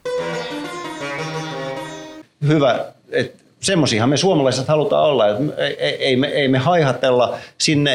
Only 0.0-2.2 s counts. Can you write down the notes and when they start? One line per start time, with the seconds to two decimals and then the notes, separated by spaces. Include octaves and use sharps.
0.05 B4
0.18 E2
0.33 A#3
0.50 D4
0.64 F4
0.84 D#4
1.01 C#3
1.18 D#3
1.34 D#3
1.51 C3
1.76 D#4